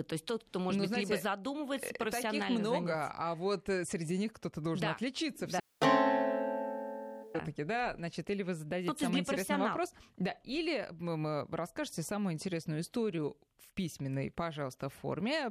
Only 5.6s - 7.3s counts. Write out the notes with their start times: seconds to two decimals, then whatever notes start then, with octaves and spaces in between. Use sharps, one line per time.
5.82 A3 C4 C#4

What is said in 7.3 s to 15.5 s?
все-таки, да? Значит, или вы зададите Тут самый интересный вопрос, да, или расскажете самую интересную историю в письменной, пожалуйста, форме.